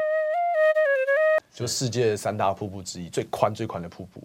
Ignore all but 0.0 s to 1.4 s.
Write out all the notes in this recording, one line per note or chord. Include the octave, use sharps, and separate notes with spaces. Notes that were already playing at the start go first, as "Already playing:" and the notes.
Already playing: D#5
F5
D#5
D#5
C#5
C5
C#5
D#5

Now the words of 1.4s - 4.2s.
就是世界三大瀑布之一，最宽最宽的瀑布。